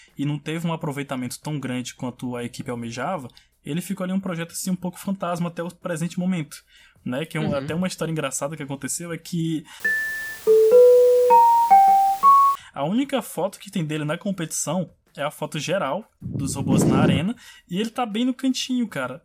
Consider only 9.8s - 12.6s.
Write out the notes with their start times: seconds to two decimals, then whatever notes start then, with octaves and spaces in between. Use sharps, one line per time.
9.85 A6
10.47 A4
10.72 B4
11.30 A#5
11.71 G5
11.88 G5
12.23 C#6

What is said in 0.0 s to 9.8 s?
e não teve um aproveitamento tão grande quanto a equipe almejava, ele ficou ali um projeto assim um pouco fantasma até o presente momento. Né, que é um, uhum. até uma história engraçada que aconteceu é que